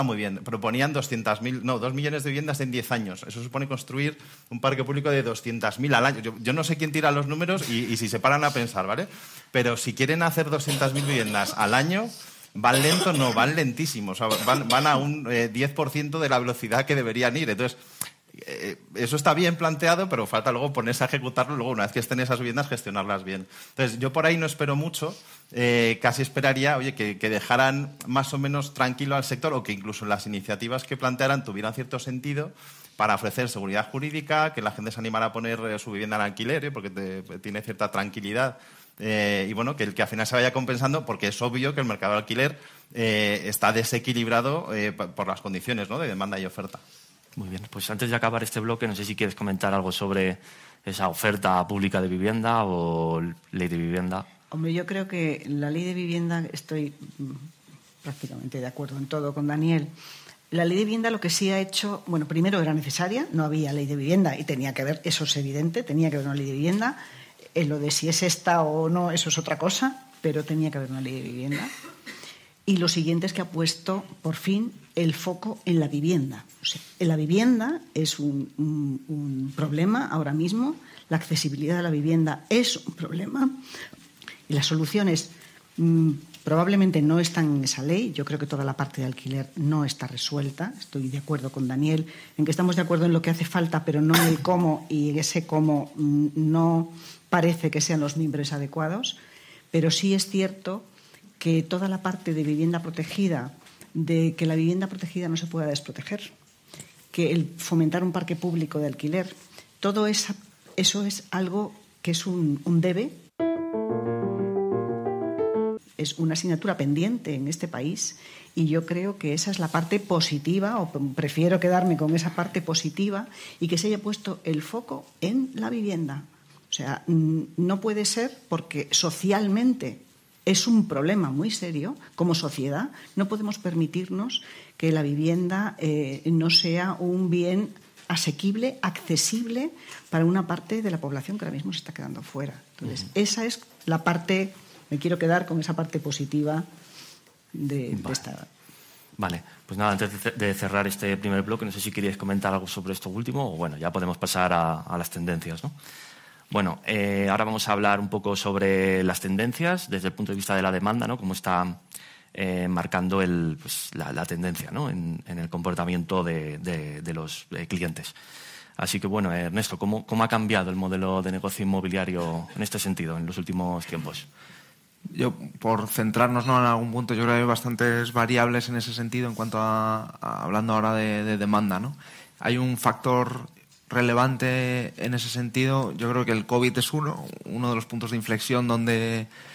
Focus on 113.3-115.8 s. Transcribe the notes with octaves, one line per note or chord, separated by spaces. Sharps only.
E4
E4
A3
A#2
A#2
G3
G3
G4
A#2
A#2
G4
E4
A4
A3